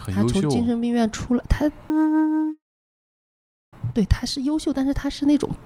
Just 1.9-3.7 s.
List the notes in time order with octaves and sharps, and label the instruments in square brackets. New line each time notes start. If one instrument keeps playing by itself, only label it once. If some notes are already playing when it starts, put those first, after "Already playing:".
Already playing: [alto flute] D#4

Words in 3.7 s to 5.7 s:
对他是优秀，但是他是那种